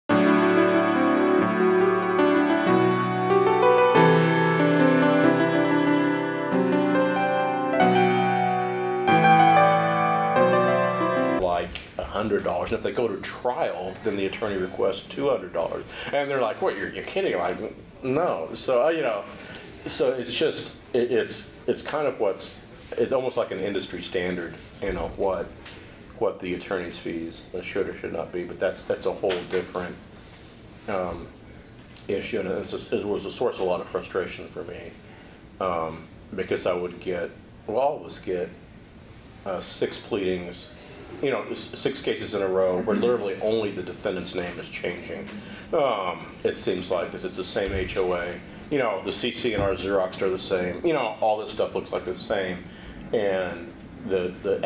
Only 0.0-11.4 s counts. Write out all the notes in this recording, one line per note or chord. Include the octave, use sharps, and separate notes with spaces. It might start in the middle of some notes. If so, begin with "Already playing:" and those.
A2 F#3 D4
E4
F#4
E4
E4
C4
F#4
A2 F#3 E4
F#4
G4
F#4
D4
E4
E4
B2 F#3 F#4
G4
A4
B4
B4
C3 E3 A4
D4
C4
D4
C3 E3 E4
E4
D4
E4
D4
D4
C3 F#3 C4
D4
C5
G5
E5
B2 F#3 F#5
G5
A2 E3 G5
G5
F#5
D5
B2 F#3 C5
D5
E5
E4
C4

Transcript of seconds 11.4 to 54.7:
like hundred dollars. And if they go to trial, then the attorney requests two hundred dollars. And they're like, what, you're, you're kidding? Like, no. So, uh, you know, so it's just, it, it's, it's kind of what's, it's almost like an industry standard, you know, what, what the attorney's fees should or should not be. But that's, that's a whole different, um, issue. And it's just- it was a source of a lot of frustration for me. Um, because I would get, well, all of us get uh, six pleadings, you know, six cases in a row where literally only the defendant's name is changing. Um, it seems like, because it's the same HOA. You know, the CC and our Xerox are the same. You know, all this stuff looks like the same. And the, the